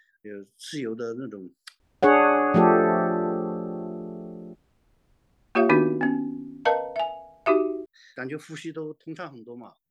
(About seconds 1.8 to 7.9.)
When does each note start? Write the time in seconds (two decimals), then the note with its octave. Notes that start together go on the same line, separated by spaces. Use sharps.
2.03 D4 G#4 C#5 F#5
2.54 F3 A3 G4 A4
5.55 A#3 F4 G4 C#5 E5 F5
5.69 D#3 B3 D4 D#4 F#4
6.01 B3 C#4
6.65 A#4 B4 D#5 F5 A5 A#5
6.96 E5 G#5
7.46 D#4 F#4 G4 E5